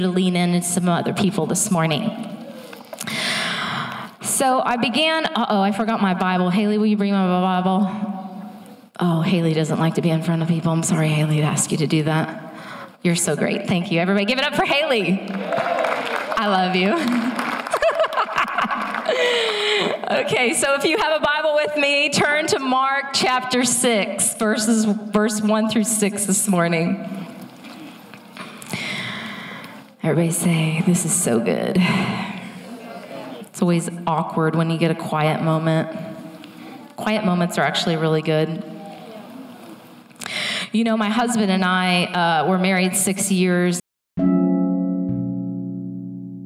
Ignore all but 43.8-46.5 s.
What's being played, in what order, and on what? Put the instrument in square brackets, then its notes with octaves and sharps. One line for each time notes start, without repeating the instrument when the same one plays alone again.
[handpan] F3 F#3 A3 C#4 E5
B2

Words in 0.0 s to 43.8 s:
to lean in into some other people this morning. So I began, uh oh, I forgot my Bible. Haley, will you bring my Bible? Oh, Haley doesn't like to be in front of people. I'm sorry, Haley, to ask you to do that. You're so great. Thank you. Everybody, give it up for Haley. I love you. okay, so if you have a Bible with me, turn to Mark chapter 6, verses verse 1 through 6 this morning. Everybody say, This is so good. Always awkward when you get a quiet moment. quiet moments are actually really good. You know, my husband and I uh, were married six years,